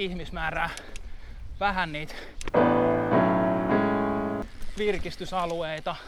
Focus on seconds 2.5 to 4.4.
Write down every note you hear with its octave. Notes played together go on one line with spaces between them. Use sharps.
A1 A2 E3 B3 D4
B1 A2 F#3 C#4 E4
A2 G#3 C#4